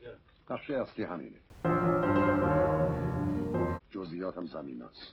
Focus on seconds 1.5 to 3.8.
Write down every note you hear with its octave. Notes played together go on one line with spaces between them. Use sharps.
A#1 C5
A#1 C#5
G2 C5
C5
G2
C5
D#2 C5
C#5
D#2 C5
C#5
F1
F1
G2
A#3
F2 C5